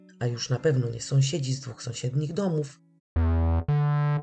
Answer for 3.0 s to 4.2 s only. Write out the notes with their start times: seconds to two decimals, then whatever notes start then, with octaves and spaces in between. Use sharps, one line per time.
3.16 E2
3.68 D3